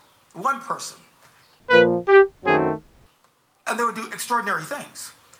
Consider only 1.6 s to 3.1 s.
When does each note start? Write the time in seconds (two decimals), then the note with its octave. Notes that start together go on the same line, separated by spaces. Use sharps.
1.70 A#2 F3 A#3 B4
2.08 G4
2.44 F#2 D#3 F#3 A3 C4 G#4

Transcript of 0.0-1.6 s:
one person,